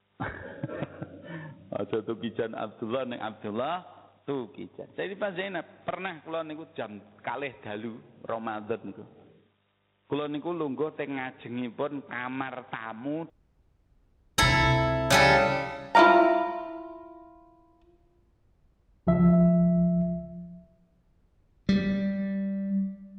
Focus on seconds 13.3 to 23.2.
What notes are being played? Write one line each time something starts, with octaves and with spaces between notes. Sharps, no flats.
C#2 C3 E4 A4 A#5
C#3 G3 A4
E4 F4 D5 F5 A#5
C#2 F3 E5
G3